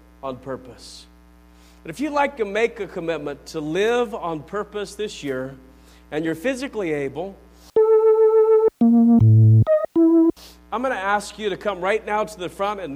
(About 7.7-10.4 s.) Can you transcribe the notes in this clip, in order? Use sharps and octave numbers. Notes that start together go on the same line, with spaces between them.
A4
A#3
A2
D#5
E4